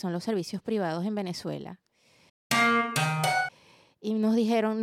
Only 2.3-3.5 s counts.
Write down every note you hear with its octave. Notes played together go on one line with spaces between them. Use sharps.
A#3
D#3
F#5